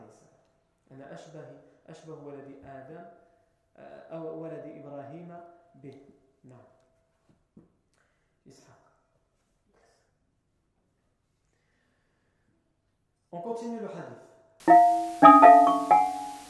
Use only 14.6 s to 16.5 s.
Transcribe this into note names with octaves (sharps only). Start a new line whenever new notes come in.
E4 F5
C#4 D4 E5 G#5 D#6
A4 E5 F5 A5
C#6
F#5 G#5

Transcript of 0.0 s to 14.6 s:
أنا أشبه أشبه ولد آدم أو ولد إبراهيم به non. Ishaq. On continue le hadith.